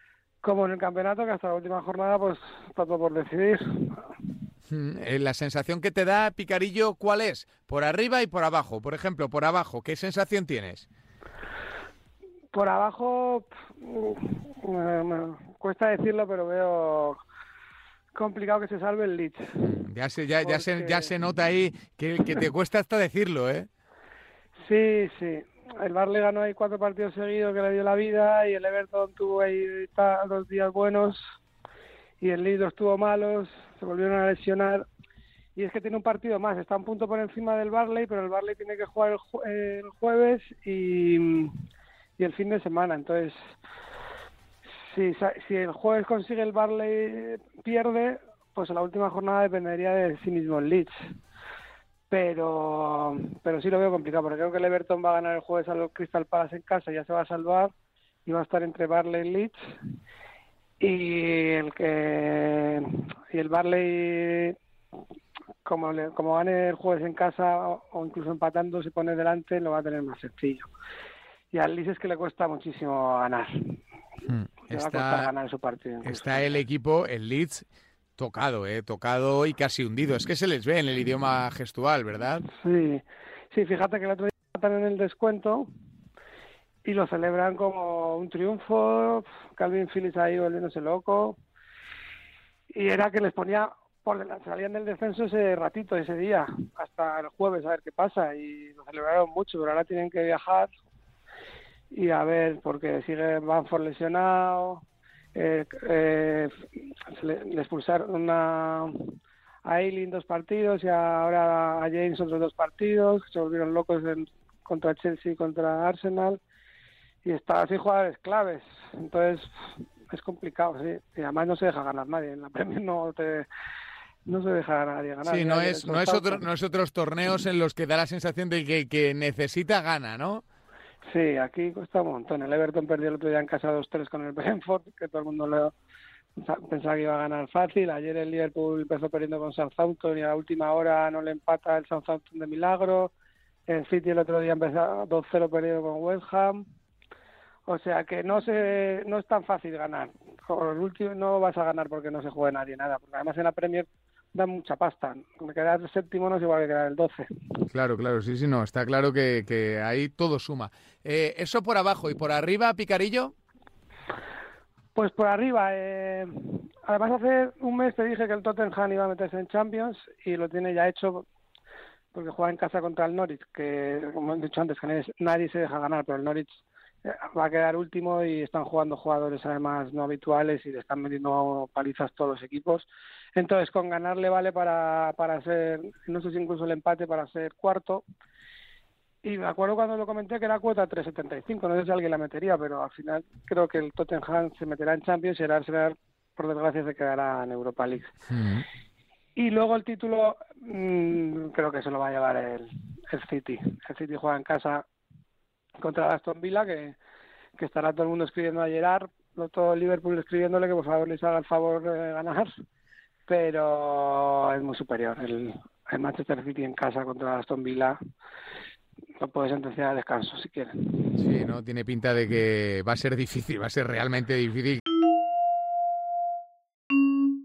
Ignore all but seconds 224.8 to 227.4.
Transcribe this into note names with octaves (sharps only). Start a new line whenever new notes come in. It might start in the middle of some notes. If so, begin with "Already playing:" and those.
E4
F5
C#4